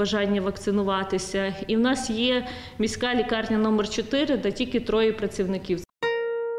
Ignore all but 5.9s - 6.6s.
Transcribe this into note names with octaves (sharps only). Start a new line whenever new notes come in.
A#4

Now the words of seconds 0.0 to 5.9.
бажання вакцинуватися. І в нас є міська лікарня номер 4 де тільки троє працівників.